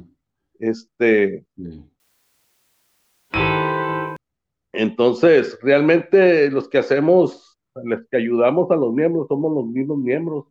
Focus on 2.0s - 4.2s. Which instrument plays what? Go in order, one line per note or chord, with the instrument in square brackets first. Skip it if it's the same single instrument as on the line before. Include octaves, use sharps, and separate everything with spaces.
[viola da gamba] D#3 B4 [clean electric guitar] E4 G4 A4 [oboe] C5 [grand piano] D#7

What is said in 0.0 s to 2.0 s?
Este,